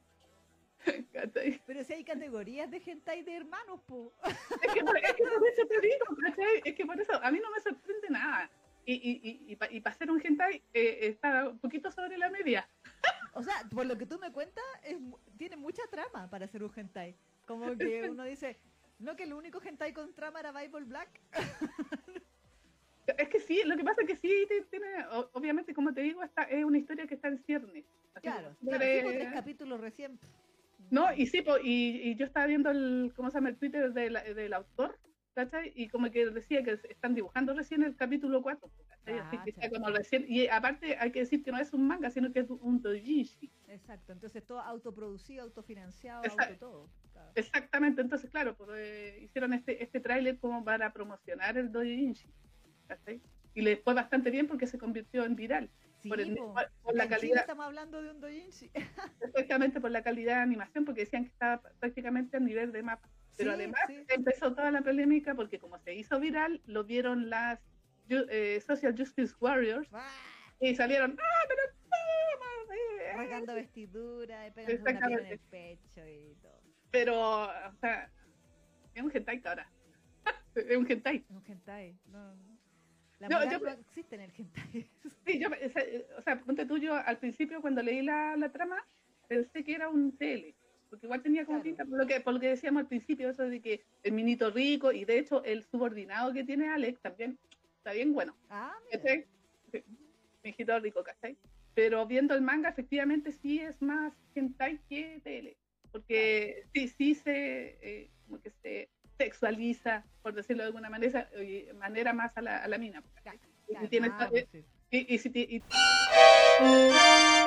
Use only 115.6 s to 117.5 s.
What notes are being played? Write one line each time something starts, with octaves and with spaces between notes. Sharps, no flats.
G5 F6 F#6
B4 C#5 D#5 E5 G5
C4 A6
D#4 F5 D6 G6 A6